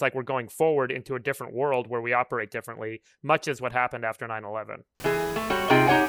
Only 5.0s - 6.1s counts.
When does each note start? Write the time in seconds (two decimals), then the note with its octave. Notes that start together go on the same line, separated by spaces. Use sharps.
5.04 E3 G#4
5.36 A3
5.50 G3 F#4 C#5
5.70 C3 D#4 F4 G#4 G5
5.87 D#4 G4 C#5 F#5 G#5